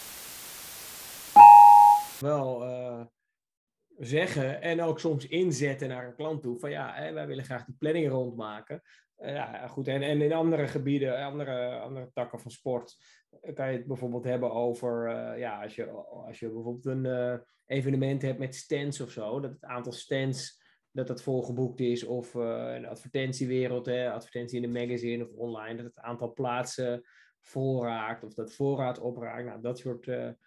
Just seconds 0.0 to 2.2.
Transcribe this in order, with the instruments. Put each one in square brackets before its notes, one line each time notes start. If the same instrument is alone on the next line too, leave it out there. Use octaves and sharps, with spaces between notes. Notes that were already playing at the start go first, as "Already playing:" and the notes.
[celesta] G#5 A#5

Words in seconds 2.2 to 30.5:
wel zeggen en ook soms inzetten naar een klant toe. Van ja, hè, wij willen graag die planning rondmaken. Uh, ja, goed. En, en in andere gebieden, andere, andere takken van sport, kan je het bijvoorbeeld hebben over, uh, ja, als je, als je bijvoorbeeld een evenement hebt met stands of zo, dat het aantal stands dat dat volgeboekt is. Of een advertentiewereld, hè, advertentie in de magazine of online, dat het aantal plaatsen vol raakt of dat voorraad opraakt. Nou, dat soort,